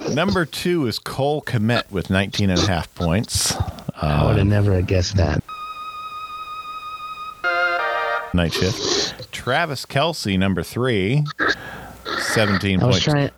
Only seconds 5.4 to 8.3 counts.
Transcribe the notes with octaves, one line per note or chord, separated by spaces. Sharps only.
D#6
F4 C5 F5 D#6 F6
A#4 D5 D#5 F5 G5